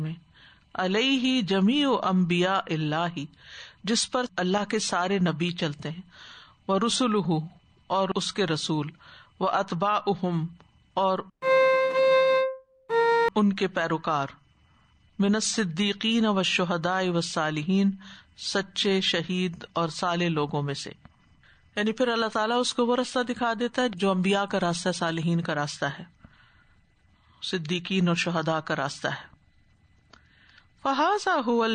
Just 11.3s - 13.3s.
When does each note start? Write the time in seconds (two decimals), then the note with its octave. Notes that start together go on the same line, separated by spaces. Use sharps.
11.44 C5
11.93 C5
12.90 A#4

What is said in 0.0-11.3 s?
میں علیہ ہی جمی و امبیا اللہ ہی جس پر اللہ کے سارے نبی چلتے ہیں وہ رسول ہوں اور اس کے رسول و اطبا اہم اور